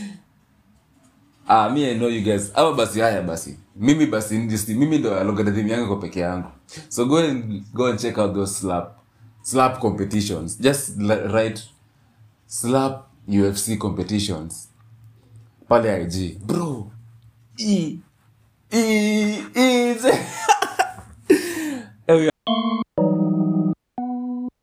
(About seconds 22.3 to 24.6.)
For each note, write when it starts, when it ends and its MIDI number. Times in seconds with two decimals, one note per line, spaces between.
22.47 22.82 57
22.47 22.82 58
22.47 22.82 84
22.47 22.82 85
22.98 23.73 52
22.98 23.73 54
22.98 23.73 55
22.98 23.73 63
23.98 24.48 59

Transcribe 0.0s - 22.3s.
Ah me i know you guys. Ama basi haya basi. Mimi basi ndisi mimi ndo algorithm yangu kwa peke yangu. So go and go and check out those slap slap competitions. Just write slap ufc competitions pale ig bro. E